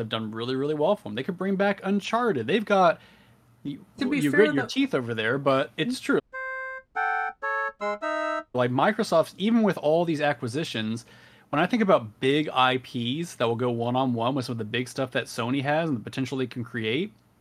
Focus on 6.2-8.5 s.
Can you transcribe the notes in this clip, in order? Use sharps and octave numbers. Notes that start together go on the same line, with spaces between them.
C5
A4 F#5 G5
A4 C#5
G#3 C6 E6
D#4 E5 E6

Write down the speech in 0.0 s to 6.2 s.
Have done really, really well for them. They could bring back Uncharted. They've got you, To be you fair, grit your teeth over there, but it's true.